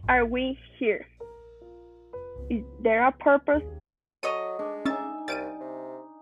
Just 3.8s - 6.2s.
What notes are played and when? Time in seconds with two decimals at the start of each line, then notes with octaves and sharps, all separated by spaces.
4.23 F#3 A4 C#5 D#5 D#7
4.59 G#3 D4
4.85 C#4 D#4 E5 G#5 A6
5.28 C2 G3 A6 D7 D#7
5.61 C3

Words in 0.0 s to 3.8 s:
are we here? Is there a purpose